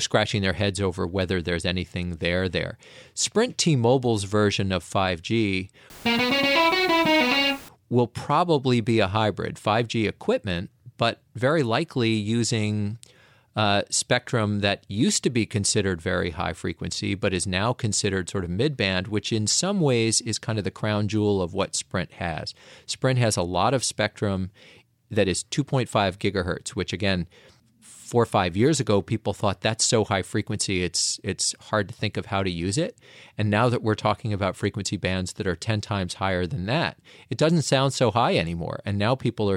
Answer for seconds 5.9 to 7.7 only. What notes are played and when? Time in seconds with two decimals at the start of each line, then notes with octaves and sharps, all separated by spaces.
6.06 A#3
6.19 B3
6.31 C#4
6.43 C#4
6.55 E4
6.72 F#4
6.89 E4
7.06 D#4
7.20 B3
7.31 C#4